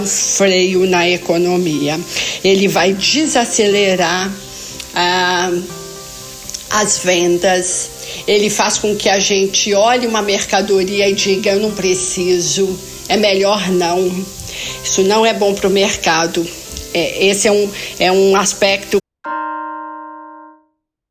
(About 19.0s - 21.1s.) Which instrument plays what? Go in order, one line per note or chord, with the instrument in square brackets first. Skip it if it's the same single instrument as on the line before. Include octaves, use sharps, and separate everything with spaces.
[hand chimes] D#4 D5 A#5 C6 F6 G6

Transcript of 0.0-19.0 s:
freio na economia. Ele vai desacelerar ah, as vendas. Ele faz com que a gente olhe uma mercadoria e diga: eu não preciso, é melhor não. Isso não é bom para o mercado é, esse é um, é um aspecto